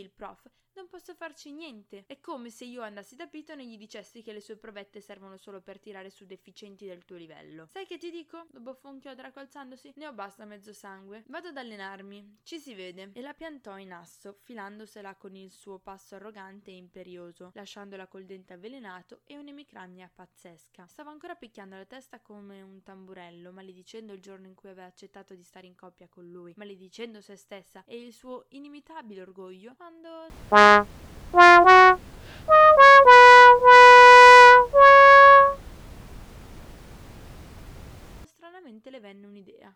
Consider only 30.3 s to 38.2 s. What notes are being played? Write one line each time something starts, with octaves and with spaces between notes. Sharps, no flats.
G#3
F4
F#4
D#5
C#5
B4
B4
C#5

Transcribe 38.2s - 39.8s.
stranamente le venne un'idea.